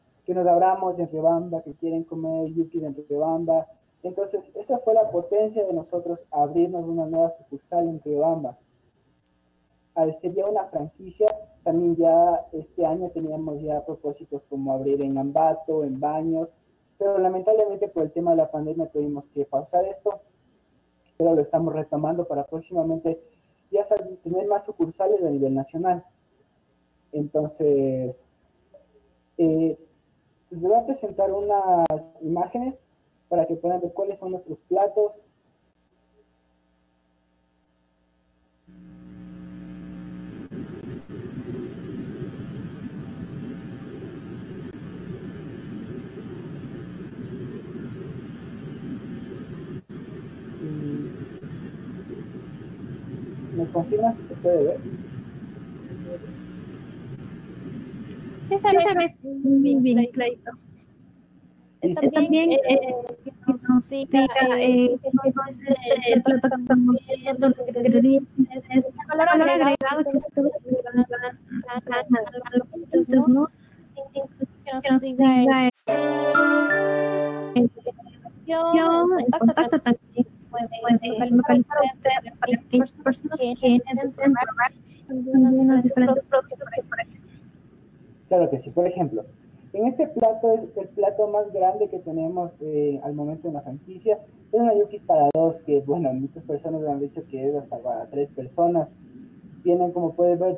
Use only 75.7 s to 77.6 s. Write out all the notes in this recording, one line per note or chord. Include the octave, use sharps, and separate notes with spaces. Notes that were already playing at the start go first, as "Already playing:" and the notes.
C#3 D4 D5 E5
E4 E6 F6
D3 G4 D5 A6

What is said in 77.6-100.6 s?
el el contacto también puede localizar usted para aquellas personas que necesiten probar los diferentes productos que ofrecen. Claro que sí, por ejemplo, en este plato es el plato más grande que tenemos eh, al momento en la franquicia. Es una yukis para dos, que bueno, muchas personas me han dicho que es hasta para tres personas. Tienen, como puedes ver,